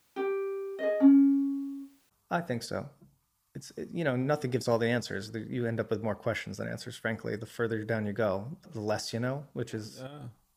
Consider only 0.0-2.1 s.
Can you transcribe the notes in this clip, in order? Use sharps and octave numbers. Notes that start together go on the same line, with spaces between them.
G4
G#4 D#5
C#4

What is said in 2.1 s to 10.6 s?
I think so. It's it, you know nothing gives all the answers. You end up with more questions than answers. Frankly, the further down you go, the less you know, which is Yeah.